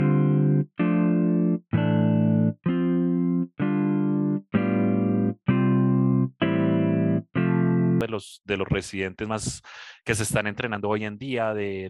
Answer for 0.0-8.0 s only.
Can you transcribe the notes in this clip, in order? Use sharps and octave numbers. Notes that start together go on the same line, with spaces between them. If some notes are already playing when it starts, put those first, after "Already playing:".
Already playing: D3 G3 C4 F4
F3 A3 D4 F4
A2 E3 A3 D4
F3 C4 F4
D3 G3 D4 F4
A2 G3 B3 D4 F4
C3 G3 C4 F4
A2 E3 G3 C4 E4
C3 F3 A3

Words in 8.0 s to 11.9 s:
de los, de los residentes más que se están entrenando hoy en día, de